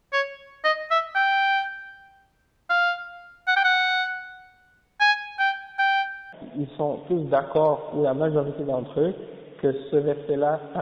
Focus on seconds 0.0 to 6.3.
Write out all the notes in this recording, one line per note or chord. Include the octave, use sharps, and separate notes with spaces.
C#5
D#5
E5
G5
F5
F#5
G5
F#5
G#5
G5
G5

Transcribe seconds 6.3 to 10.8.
ils sont tous d'accord, ou la majorité d'entre eux, que ce verset-là